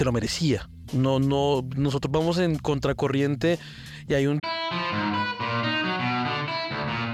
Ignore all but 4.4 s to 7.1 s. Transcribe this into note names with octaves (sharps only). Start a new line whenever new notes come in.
E4
F3
G#2
B4
A#2
D#4
F#3
B2
D3
E4
D2
A#2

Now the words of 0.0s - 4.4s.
lo merecía. No, no, nosotros vamos en contracorriente y hay un